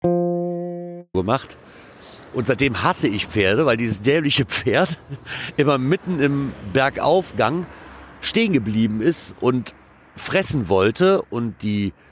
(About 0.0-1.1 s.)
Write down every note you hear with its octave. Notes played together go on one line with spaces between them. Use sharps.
F3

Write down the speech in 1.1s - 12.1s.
gemacht. Und seitdem hasse ich Pferde, weil dieses dämliche Pferd immer mitten im Bergaufgang stehen geblieben ist und fressen wollte und die